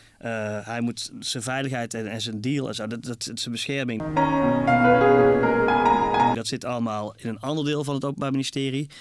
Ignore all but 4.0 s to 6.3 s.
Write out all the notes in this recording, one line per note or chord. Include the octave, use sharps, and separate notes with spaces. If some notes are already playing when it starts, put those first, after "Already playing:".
Already playing: D#3
C#4 A#5
B2
B2 F5
B4
C#4
G#4
A#2 G#4
G#3 A#4
B3 G#5
A#5
G#3
G#5
B2 A#5